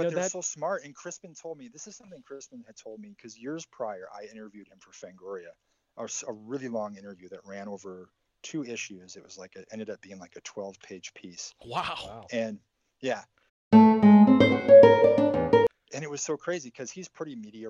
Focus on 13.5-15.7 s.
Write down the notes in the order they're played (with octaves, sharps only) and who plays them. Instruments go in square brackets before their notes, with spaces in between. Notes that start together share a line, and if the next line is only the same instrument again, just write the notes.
[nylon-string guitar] A3
G#3
C4
C5
F#4
C#5
A#4
D5
D4
E2
A#4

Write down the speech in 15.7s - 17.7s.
and it was so crazy because he's pretty media